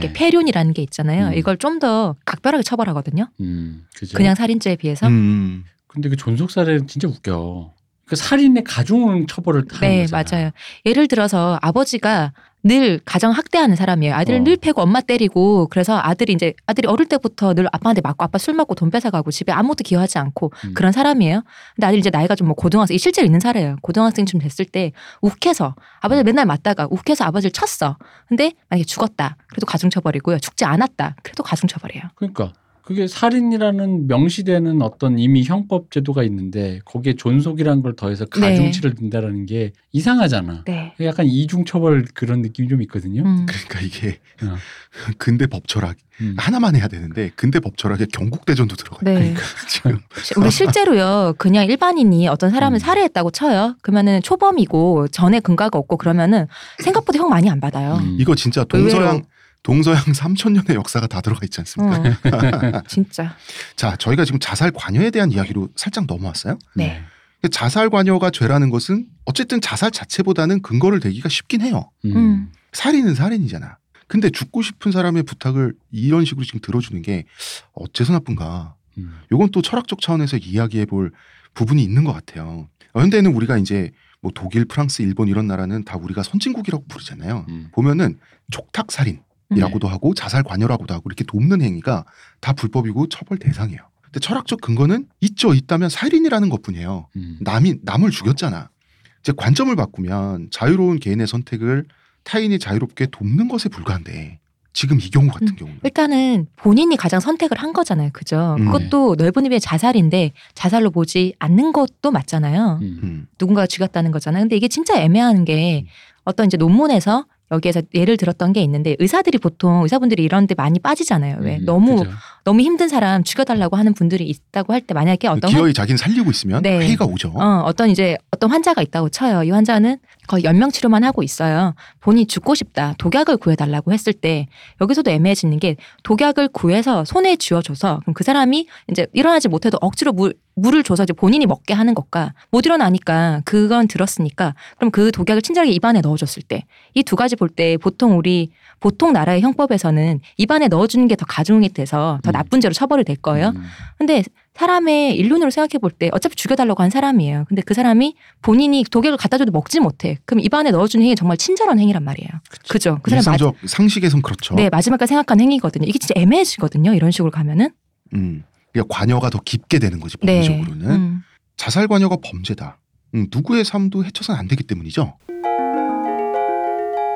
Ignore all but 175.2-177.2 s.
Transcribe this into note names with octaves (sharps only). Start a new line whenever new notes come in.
F4
A#4 F5 G#5
C4
D#4 C5 G#5
A#3
G#4 F5 G#5
G#4
C5 F5 G#5
F4
G#4 F5
G#4
F5 G#5